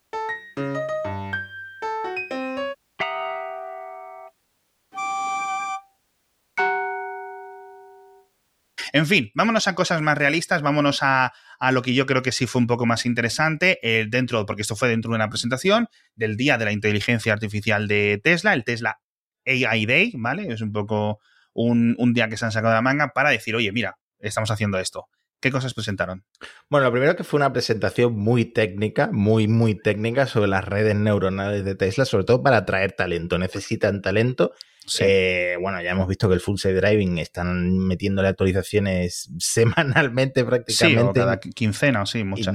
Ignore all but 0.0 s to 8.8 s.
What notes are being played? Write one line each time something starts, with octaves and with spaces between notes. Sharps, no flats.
A4
A#6
C#3
D#5
D#5
G2
G6
A4
F#4
D#7
C4
C#5
G4 E5 F#5 A#5 D#6
G5 D6
G4 F#5 A#5 F#6 C#7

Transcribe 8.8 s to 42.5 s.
En fin, vámonos a cosas más realistas, vámonos a, a lo que yo creo que sí fue un poco más interesante, eh, dentro, porque esto fue dentro de una presentación del Día de la Inteligencia Artificial de Tesla, el Tesla AI Day, ¿vale? Es un poco un, día que se han sacado de la manga para decir, oye, mira, estamos haciendo esto. ¿Qué cosas presentaron? Bueno, lo primero que fue una presentación muy técnica, muy, muy técnica sobre las redes neuronales de Tesla, sobre todo para atraer talento. Necesitan talento. Eh, bueno, ya hemos visto que el Full Safe Driving están metiéndole actualizaciones semanalmente prácticamente. Sí, cada quincena, sí, muchas.